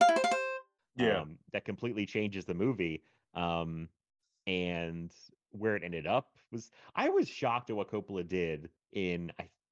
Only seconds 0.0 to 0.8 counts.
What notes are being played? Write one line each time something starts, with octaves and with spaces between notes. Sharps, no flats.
F5
E4
C5
F5
C5